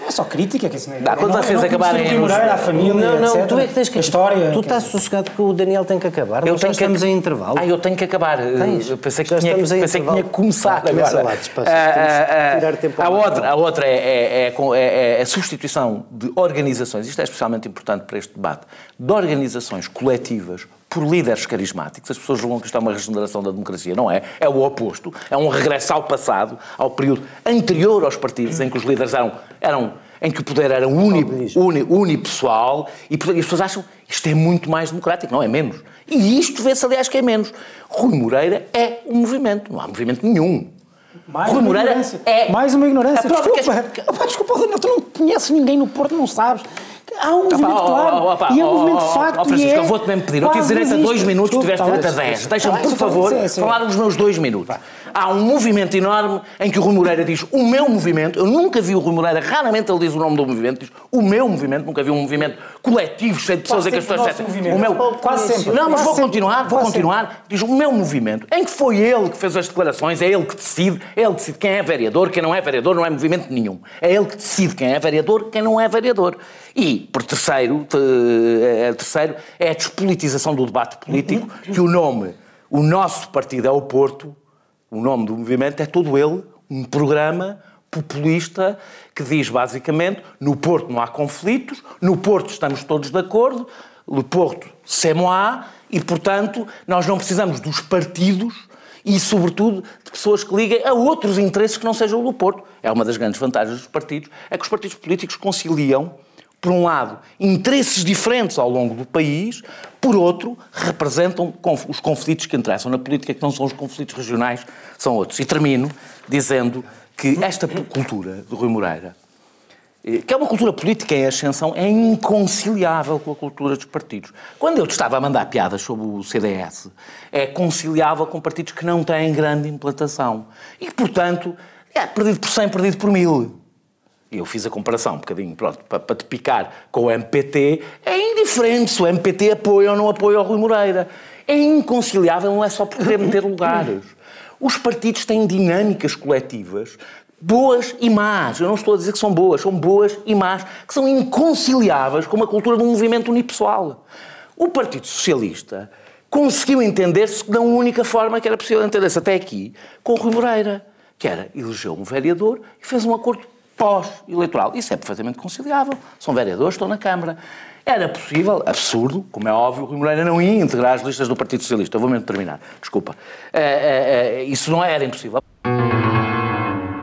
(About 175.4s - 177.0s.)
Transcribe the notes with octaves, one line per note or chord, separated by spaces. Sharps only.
B2
A#2
A2
A2
A2
A#2
G#2
G2
F#2